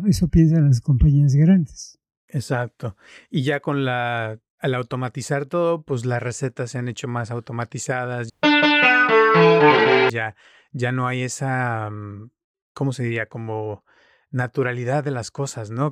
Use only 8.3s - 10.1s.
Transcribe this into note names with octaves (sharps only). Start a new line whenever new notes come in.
D4
D4
B3
A3
E3
D3
B2
A2
B2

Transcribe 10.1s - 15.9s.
ya ya no hay esa mm, ¿cómo se diría? como naturalidad de las cosas, ¿no?